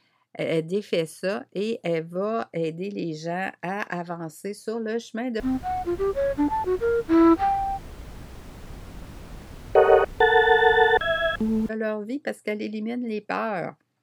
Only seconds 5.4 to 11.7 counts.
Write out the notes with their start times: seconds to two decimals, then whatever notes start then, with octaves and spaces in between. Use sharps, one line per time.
5.43 C4
5.63 F#5
5.86 F4
5.98 G4
6.15 C#5
6.37 D4
6.50 A5
6.65 F#4
6.80 A#4
7.08 E4
7.39 G5
9.75 G4 A4 A#4 C#5 D#5 F#5
10.20 A4 A#4 F#5 A5 A6
11.01 E5 G#6
11.41 A3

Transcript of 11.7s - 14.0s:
leur vie parce qu'elle élimine les peurs